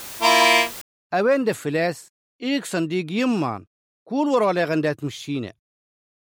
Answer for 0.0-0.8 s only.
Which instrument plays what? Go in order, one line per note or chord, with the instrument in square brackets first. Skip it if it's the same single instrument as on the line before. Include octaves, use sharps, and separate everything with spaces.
[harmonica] A#3 E4 F4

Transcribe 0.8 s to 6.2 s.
أوين دفلاس إيكسن ديق يمان كول ورولي غندات مشينا.